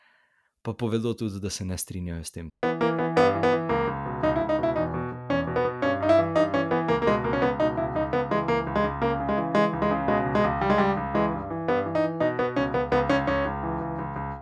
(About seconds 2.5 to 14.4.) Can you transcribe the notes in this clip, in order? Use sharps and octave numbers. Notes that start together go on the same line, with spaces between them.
E3 B3
E3 A#3
E3 B3
G2 B3
E3
B3
E3
C#2 A#3
C#2
B2
C#2 D#4
E4
C#2
D#4
B2 E4
E2 D#4
B2
B2
E2 C#4
B2
B3
B2
G2 C#4
G2 D#4
E4
E3
G2 D#4
E3 C#4
E3 B3
C#2 A#3
A#3
B2 G#3
C#2 A#3
C#4
C#2 B3
B2 D#4
C#2 E4
C#2 D#4
C#2 B3
E3 G#3
C#2 A#3
C#2
G#3
C#2
C#3 A#3
C#3
G#3
E3
E3 G#3
C#2
G#3
C#3
B2 G#3
C#2
G#3
C#2
C#2 G3
G#3
C#2 G3
C#2
E3 G#3
G2
E3
G2 B3
E3
D#4
E3
B2 D#4
B2 B3
C#2 C#4
C#2 B3
C#2 B3
C#2 C#4
C#2 C#4
C#2
E3
C#2
C#2
C#2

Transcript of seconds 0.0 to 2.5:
pa povedo tudi, da se ne strinjajo s tem.